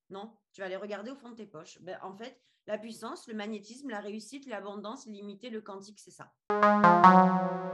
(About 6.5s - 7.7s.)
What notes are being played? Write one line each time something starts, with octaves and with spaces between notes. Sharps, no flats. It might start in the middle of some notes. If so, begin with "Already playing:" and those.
Already playing: G#3
G#3
F3
F#3